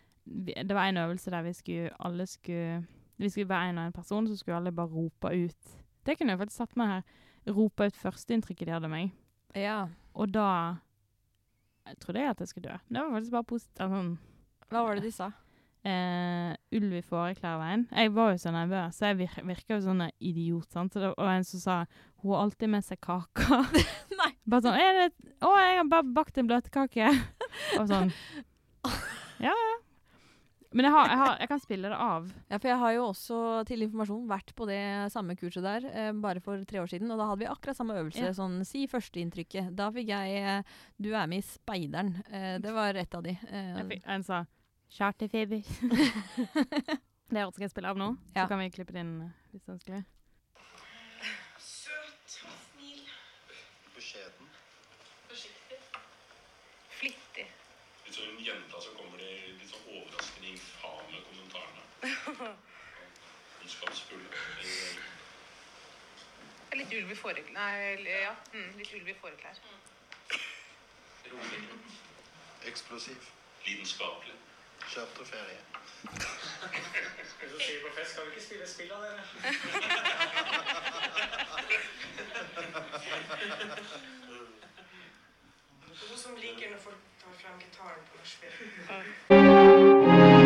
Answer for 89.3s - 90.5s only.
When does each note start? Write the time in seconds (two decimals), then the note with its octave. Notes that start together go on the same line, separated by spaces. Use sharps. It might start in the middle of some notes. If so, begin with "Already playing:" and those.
Already playing: G3 C#4 G4
90.01 C#3 F3 C4 D#4 G#4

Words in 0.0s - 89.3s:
Det var en øvelse der vi skulle alle skulle Vi skulle være en og en person, så skulle alle bare rope ut. Det kunne jeg faktisk satt meg her. Rope ut førsteinntrykket de hadde av meg. ja. Og da jeg trodde jeg at jeg skulle dø. Men det var faktisk bare positivt. Sånn, Hva var det de sa? eh, ulv i fåreklærveien. Jeg var jo så nervøs, så jeg vir virka jo sånn idiot. Sant? Så det var en som sa hun har alltid med seg kaker. Nei. Bare sånn det, 'Å, jeg har bare bakt en bløtkake'. Og sånn Ja, ja. Men jeg, har, jeg, har, jeg kan spille det av. Ja, for jeg har jo også til informasjon vært på det samme kurset der eh, bare for tre år siden. Og da hadde vi akkurat samme øvelse. Ja. Sånn si førsteinntrykket. Da fikk jeg eh, Du er med i Speideren. Eh, det var et av de. Eh, Jeg fikk, en sa 'charterfeber'. det skal jeg spille av nå, Ja. så kan vi klippe det inn eh, hvis det er ønskelig. Søt. Snill. Beskjeden. Flittig. Litt sånn jenta som kommer de litt sånn overraskende infame kommentarene. Ondskapsfulle. Litt ulv i foreklær Nei, ja. Mm, litt ulv i foreklær. Rolig. Eksplosiv. Lidenskapelig. Charterferie. Hvis du sier på fest, kan vi ikke spille spill av dere? Hun som liker når folk tar frem gitaren på nachspiel.